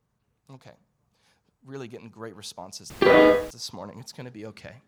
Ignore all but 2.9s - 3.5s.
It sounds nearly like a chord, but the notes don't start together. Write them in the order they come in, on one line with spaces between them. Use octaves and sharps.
G4 B4 D#5 D#4 G#4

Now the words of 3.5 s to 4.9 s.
this morning. It's going to be okay.